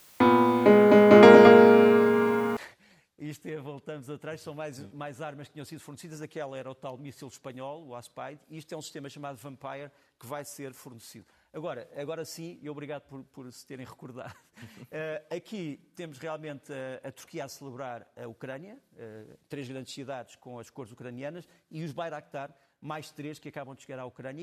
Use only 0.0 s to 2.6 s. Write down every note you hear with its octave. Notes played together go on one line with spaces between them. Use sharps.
A#2 B3
G#3
G#3
A#2 G#3
A#3
G#3
A#3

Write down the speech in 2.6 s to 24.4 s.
Isto é, voltamos atrás, são mais, mais armas que tinham sido fornecidas. Aquela era o tal míssil espanhol, o Aspide. Isto é um sistema chamado Vampire que vai ser fornecido. Agora, agora sim, e obrigado por, por se terem recordado. Uh, aqui temos realmente a, a, Turquia a celebrar a Ucrânia, uh, três grandes cidades com as cores ucranianas, e os Bayraktar, mais três que acabam de chegar à Ucrânia